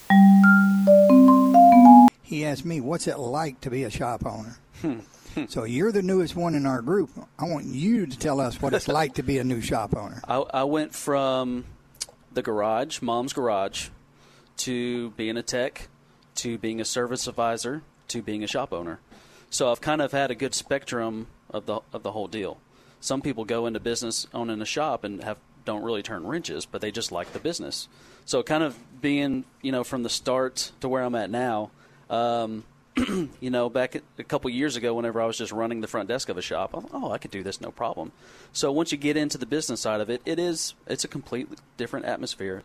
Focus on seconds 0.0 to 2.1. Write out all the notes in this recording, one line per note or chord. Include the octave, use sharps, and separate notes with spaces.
G3
F6
D5
C4
C6
F5
B3
G#5